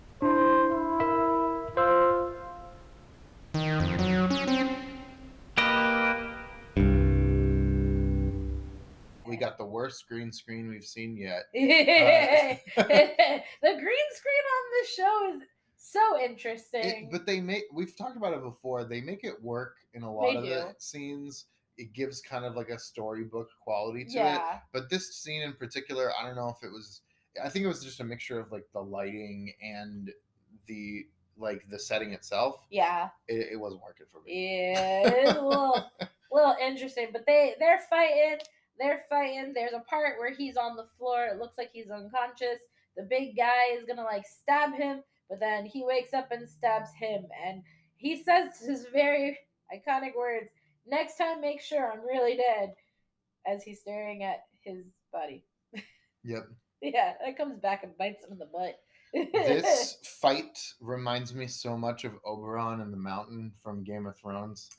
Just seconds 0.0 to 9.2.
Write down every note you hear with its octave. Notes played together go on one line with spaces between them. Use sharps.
D4 E4 C5
E4
A#4 E5
F4 C5 E6
D#3
F2
F#3
C#4
C4
A#3 G4 B4 D#5
C2 G2